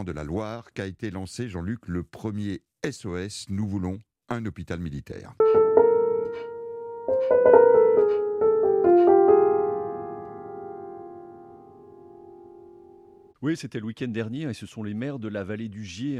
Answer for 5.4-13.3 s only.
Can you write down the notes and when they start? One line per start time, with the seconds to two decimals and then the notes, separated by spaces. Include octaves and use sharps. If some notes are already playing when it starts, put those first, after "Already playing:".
Already playing: A4
5.54 A4
5.77 A#4
7.08 C5
7.31 B4
7.46 B4
7.53 A#4
7.74 A4
7.97 G#4
8.41 A4
8.63 G4
8.84 F4
9.07 G4
9.28 G#4